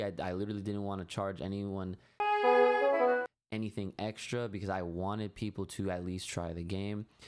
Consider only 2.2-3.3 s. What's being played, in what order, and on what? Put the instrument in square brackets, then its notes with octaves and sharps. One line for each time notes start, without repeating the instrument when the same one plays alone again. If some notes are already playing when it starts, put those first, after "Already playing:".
Already playing: [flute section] G#4
[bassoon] B3
C#4
[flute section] E4
[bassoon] B3
[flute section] F#4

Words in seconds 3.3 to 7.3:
anything extra because I wanted people to at least try the game.